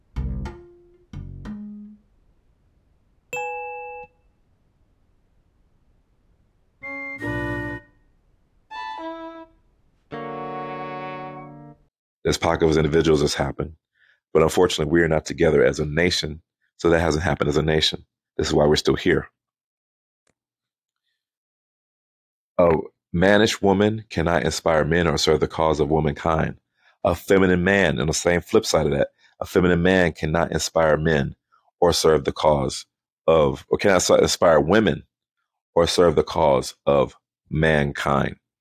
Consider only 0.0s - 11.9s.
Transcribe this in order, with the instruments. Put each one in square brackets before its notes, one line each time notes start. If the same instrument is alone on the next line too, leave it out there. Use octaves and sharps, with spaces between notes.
[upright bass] G1 C2
F4
F#1
G#3
[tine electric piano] B4 G#5 [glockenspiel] E7
[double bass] C#4 [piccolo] C7
[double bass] B1 A2 [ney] D4 [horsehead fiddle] F4 B4 [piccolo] A#6
[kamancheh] A5 B5
E4
[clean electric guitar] D3 A#3 [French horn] F#3 [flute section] F#5 [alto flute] C#6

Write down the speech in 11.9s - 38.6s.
There's pockets of individuals that's happened. But unfortunately, we are not together as a nation. So that hasn't happened as a nation. This is why we're still here. A mannish woman cannot inspire men or serve the cause of womankind. A feminine man, on the same flip side of that, a feminine man cannot inspire men or serve the cause of, or cannot inspire women or serve the cause of mankind.